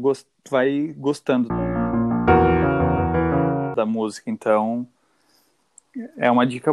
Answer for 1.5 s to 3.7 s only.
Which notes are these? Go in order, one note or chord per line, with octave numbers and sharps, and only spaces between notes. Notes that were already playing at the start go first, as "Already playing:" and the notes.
Already playing: A#1
C#4
A#3
A#2
A#1
E2 F#4 A#4
E3
C#3
E2
E2
E3
C#3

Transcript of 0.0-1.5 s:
gost... tu vai gostando